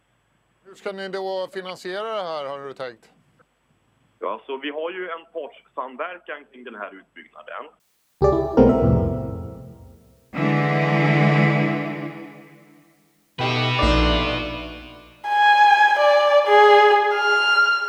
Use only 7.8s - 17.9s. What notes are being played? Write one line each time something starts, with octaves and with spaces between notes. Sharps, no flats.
C#2 G4 G#4 D5
E4
B1 G#3 A3 B3 C4 A#4
E5
C2 F2 A2
D3 E3 G#3
B2 A3 D#4 F#4 G4 B4 G5
A#1 A3 D4 D#4 F4 D5 D#5
G#5
D5
G#4
F6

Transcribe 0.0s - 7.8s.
Hur ska ni då finansiera det här har du tänkt? Ja, så vi har ju en partssamverkan kring den här utbyggnaden